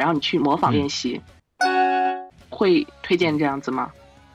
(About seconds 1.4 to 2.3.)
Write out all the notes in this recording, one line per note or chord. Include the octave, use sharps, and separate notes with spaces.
C#4 F#4 F#5